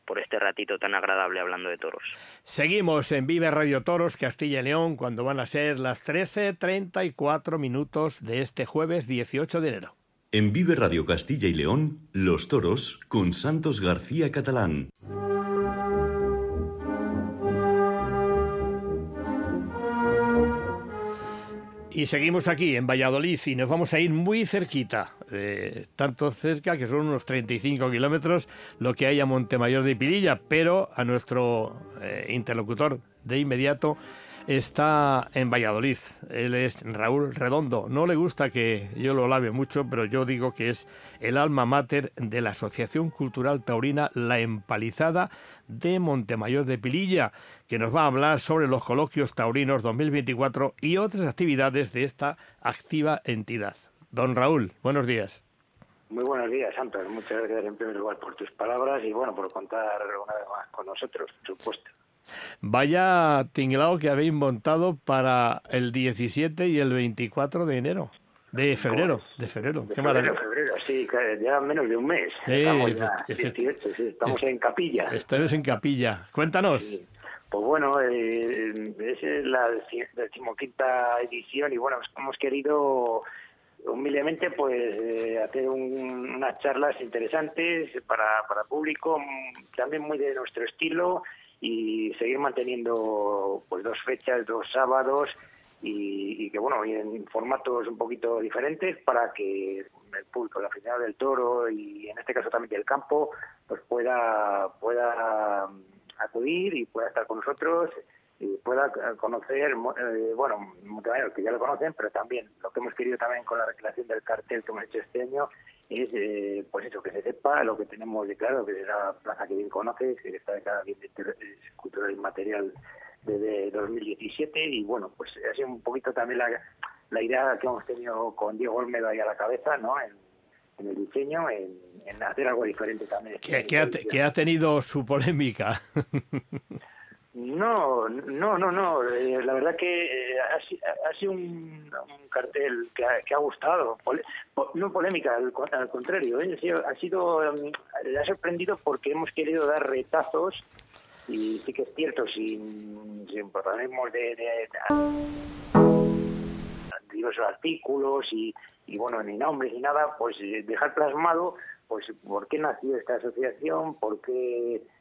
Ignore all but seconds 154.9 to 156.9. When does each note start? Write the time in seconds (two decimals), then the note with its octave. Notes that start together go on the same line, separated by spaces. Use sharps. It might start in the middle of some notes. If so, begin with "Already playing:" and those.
Already playing: D4
155.75 E3 G#3 B3